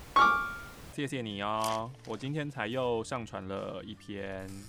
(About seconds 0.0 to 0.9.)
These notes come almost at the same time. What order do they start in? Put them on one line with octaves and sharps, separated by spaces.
C#6 F6 D6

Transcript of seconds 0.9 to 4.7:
谢谢你哦，我今天才又上传了一篇